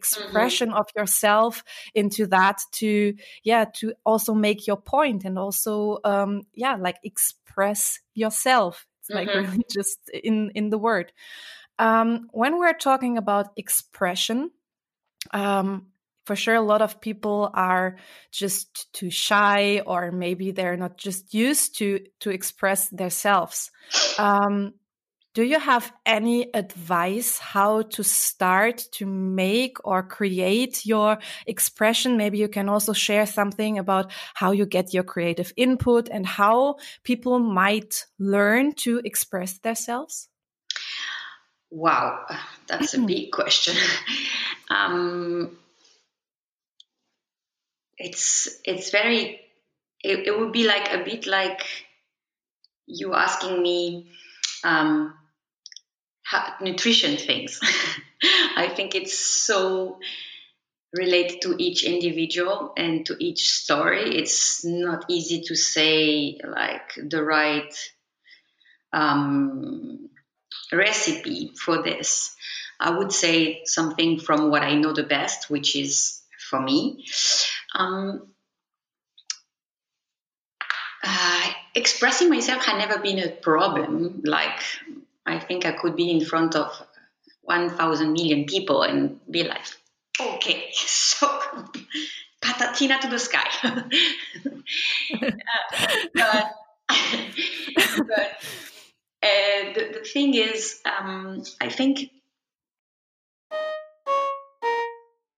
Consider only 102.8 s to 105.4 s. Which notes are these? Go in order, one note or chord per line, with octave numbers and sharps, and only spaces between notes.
D#5
C#5
A#4